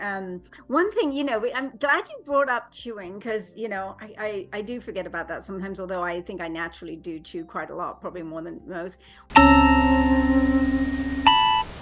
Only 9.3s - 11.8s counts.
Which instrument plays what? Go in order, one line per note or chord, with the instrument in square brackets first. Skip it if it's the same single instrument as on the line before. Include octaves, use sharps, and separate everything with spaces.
[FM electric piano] C#2 C#4 A#6 [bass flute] C4 [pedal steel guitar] A5 A#5 E6
[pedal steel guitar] A5 B5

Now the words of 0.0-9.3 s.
Um, one thing, you know, I'm glad you brought up chewing because, you know, I, I, I, do forget about that sometimes, although I think I naturally do chew quite a lot, probably more than most.